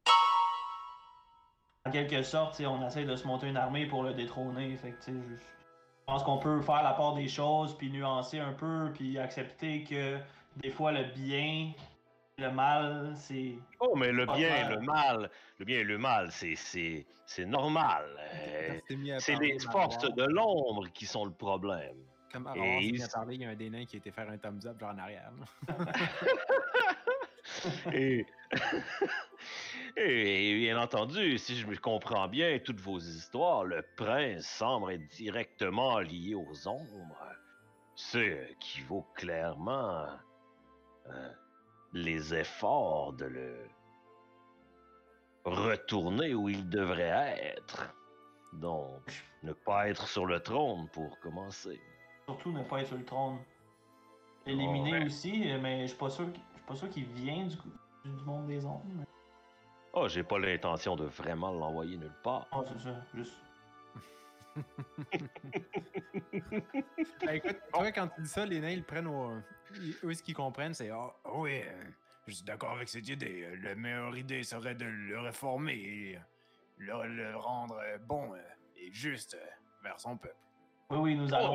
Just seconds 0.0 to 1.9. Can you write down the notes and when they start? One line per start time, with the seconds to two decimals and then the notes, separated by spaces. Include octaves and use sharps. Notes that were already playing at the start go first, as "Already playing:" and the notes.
0.06 A#5 B5 C#6 E6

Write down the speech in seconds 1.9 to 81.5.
en quelque sorte, on essaie de se monter une armée pour le détrôner. Fait que, je, je pense qu'on peut faire la part des choses, puis nuancer un peu, puis accepter que des fois le bien, le mal, c'est Oh, mais le bien et mal. le mal, le bien et le mal, c'est, normal. C'est les forces de l'ombre qui sont le problème. Comme Et avant, on il- à parler, il y a un des nains qui a été faire un thumbs up genre en arrière. et bien entendu, si je me comprends bien toutes vos histoires, le prince semble être directement lié aux ombres. Ce qui vaut clairement euh, les efforts de le retourner où il devrait être. Donc, ne pas être sur le trône pour commencer. Surtout ne pas être sur le trône. Éliminer Oh, ouais. aussi, euh, mais je suis pas sûr, je suis pas sûr qu'il vient du, du monde des ombres. mais- Oh, j'ai pas l'intention de vraiment l'envoyer nulle part. Oh, c'est ça, juste. Ben, écoute, toi, quand tu dis ça, les nains, ils le prennent au. ils- Eux, ce qu'ils comprennent, c'est Ah, oui, euh, je suis d'accord avec cette idée. La meilleure idée serait de le réformer et le, le rendre bon euh, et juste euh, vers son peuple. Oui, oui, nous allons